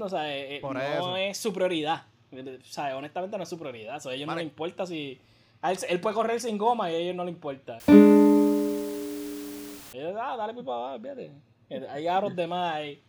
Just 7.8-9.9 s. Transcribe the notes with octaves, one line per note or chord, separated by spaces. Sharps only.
G#3 D4